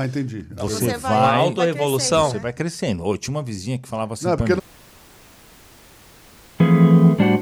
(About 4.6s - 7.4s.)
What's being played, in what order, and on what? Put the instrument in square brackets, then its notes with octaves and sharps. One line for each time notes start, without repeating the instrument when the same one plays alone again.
[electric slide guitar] E3 F3 A3 C4 G#4 B4
A2 G3 D4 F#4 C5 F#5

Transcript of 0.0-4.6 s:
entendi. Você Você vai- vai, auto-revolução. você vai crescendo. Ou tinha uma vizinha que falava assim. Não, é porque mim.